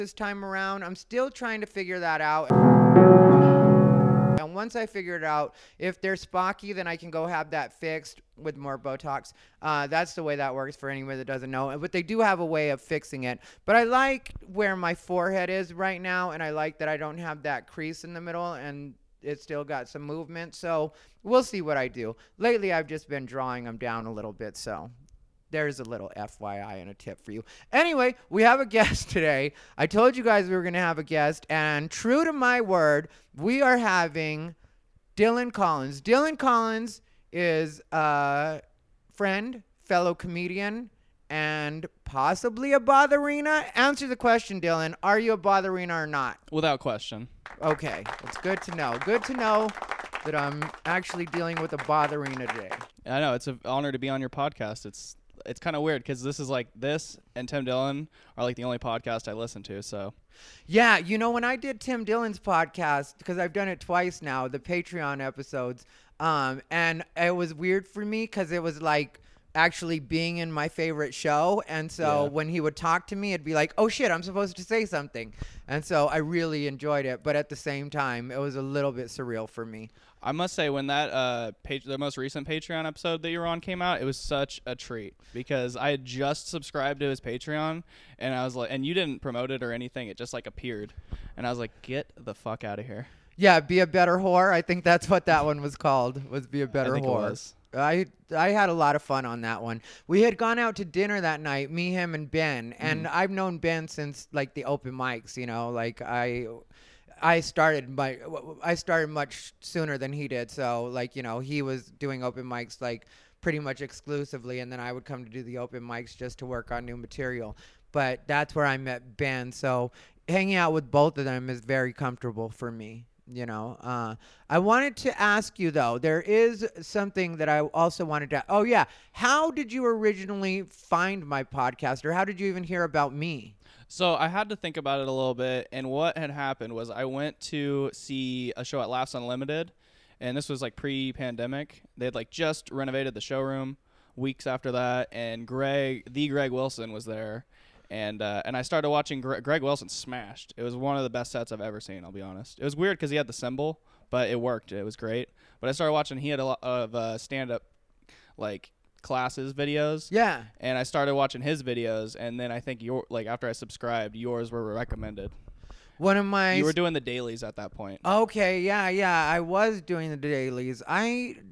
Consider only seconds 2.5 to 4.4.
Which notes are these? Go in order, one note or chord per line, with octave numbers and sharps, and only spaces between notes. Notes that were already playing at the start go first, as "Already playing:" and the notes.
Already playing: E1 C#3
E2
F#3
C#3
E1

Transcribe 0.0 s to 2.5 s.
this time around. I'm still trying to figure that out.